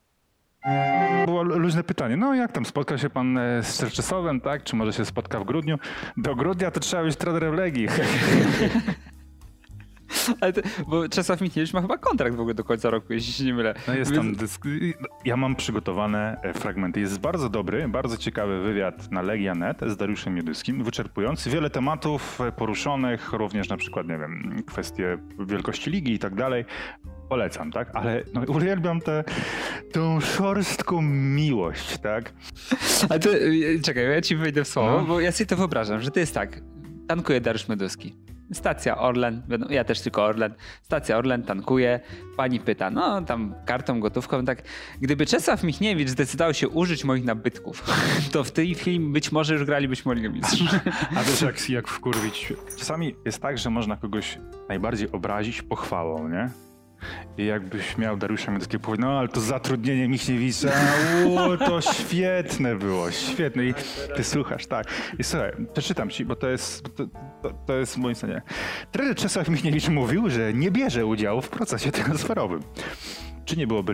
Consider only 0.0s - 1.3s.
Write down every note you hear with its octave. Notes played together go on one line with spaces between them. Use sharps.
C#3 F5 G5
F3 G4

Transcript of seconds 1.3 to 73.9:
było lu- luźne pytanie, no jak tam, spotka się pan e, z Czerczesowem, tak? Czy może się spotka w grudniu? Do grudnia to trzeba być trenerem Legii. Ale to, bo Czesław Michniewicz ma chyba kontrakt w ogóle do końca roku, jeśli się nie mylę. No jest tam dysk... Ja mam przygotowane e, fragmenty. Jest bardzo dobry, bardzo ciekawy wywiad na Legia.net z Dariuszem Miedyskim, wyczerpujący. Wiele tematów e, poruszonych, również na przykład, nie wiem, kwestie wielkości ligi i tak dalej. Polecam, tak? Ale no, uwielbiam tę tą szorstką miłość, tak? Ale to, y, czekaj, ja ci wejdę w słowo, no. bo ja sobie to wyobrażam, że to jest tak, tankuje Dariusz Meduski. Stacja Orlen, ja też tylko Orlen. Stacja Orlen tankuje. Pani pyta, no tam kartą, gotówką, tak. Gdyby Czesław Michniewicz zdecydował się użyć moich nabytków, to w tej chwili być może już gralibyśmy Ligę Mistrzów. A wiesz, jak, jak wkurwić? Czasami jest tak, że można kogoś najbardziej obrazić pochwałą, nie? I jakbyś miał Dariusza Miodzkiego powiedzieć, no ale to zatrudnienie Michniewicza, o, to świetne było, świetne. I ty słuchasz, tak. I słuchaj, przeczytam ci, bo to jest, to, to, to jest moje zdanie. Trener Czesław Michniewicz mówił, że nie bierze udziału w procesie transferowym. Czy nie byłoby